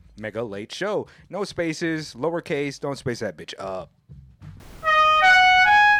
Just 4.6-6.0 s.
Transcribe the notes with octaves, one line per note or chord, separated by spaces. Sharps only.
D#5
F#5
G#5